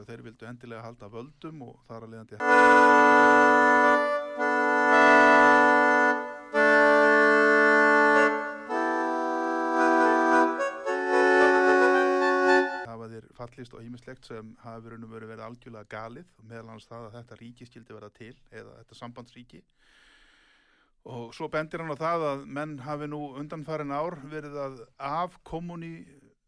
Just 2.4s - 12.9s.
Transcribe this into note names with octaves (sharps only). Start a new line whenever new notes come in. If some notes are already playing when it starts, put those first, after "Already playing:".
Already playing: B3 D4 A4
B4
D5
B3 D4 A4
E5
A3 D4 A4 D5
C#5
B3 E4 G4 A4
B4
B4
A4
B4
C#5
C#4 F#4 A4 C#5
B4
D5
A4
A4
B4
G5
A5
A5